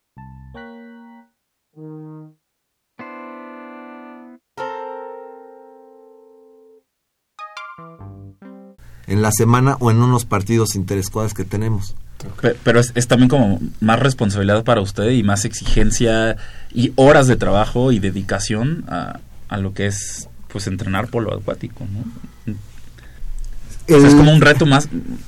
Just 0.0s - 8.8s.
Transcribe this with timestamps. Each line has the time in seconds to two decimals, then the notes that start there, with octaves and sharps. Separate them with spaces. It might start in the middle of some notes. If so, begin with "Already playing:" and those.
0.17 C2 A5
0.54 A#3 C#5 G5 A#5 F#6 B6
1.75 D#3
2.99 B3 D4 E4 C5
4.58 C4 A4 A#4
7.39 D#5 G#5 D#6
7.57 C6 D6 F6
7.78 E3
7.99 G#1 G2
8.42 G3 C4